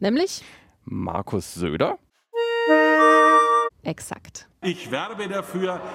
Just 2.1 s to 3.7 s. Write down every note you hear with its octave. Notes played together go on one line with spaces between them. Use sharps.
A#4 A#5
D#4
A#4 D6
A#4